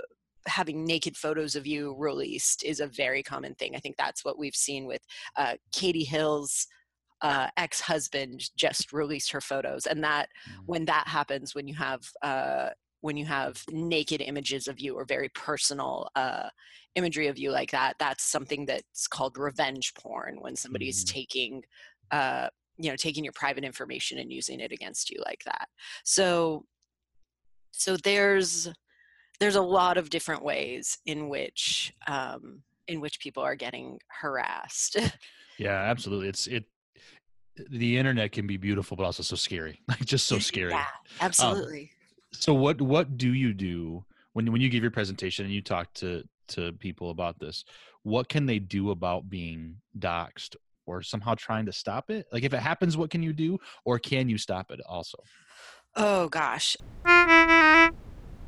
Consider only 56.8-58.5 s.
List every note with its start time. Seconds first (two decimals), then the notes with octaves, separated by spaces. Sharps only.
57.07 F4
57.28 E4
57.48 E4
57.61 D#4
57.74 E4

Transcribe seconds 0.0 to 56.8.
having naked photos of you released is a very common thing. I think that's what we've seen with uh, Katie Hill's uh, ex-husband just released her photos, and that mm-hmm. when that happens, when you have uh, when you have naked images of you or very personal uh, imagery of you like that, that's something that's called revenge porn. When somebody's mm-hmm. taking uh, you know taking your private information and using it against you like that. So so there's there's a lot of different ways in which um, in which people are getting harassed. yeah, absolutely. It's it. The internet can be beautiful, but also so scary. Like just so scary. Yeah, um, absolutely. Um, so what what do you do when when you give your presentation and you talk to to people about this? What can they do about being doxxed or somehow trying to stop it? Like if it happens, what can you do, or can you stop it also? Oh gosh.